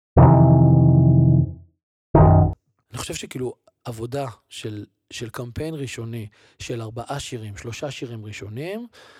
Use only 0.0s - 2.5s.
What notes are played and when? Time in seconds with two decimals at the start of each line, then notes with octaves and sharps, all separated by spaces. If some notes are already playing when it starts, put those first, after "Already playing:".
0.17 F2 C3 D#3 E3
2.15 A#1 F#2 D#3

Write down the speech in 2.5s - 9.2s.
אני חושב שכאילו עבודה של, של קמפיין ראשוני, של ארבעה שירים, שלושה שירים ראשונים,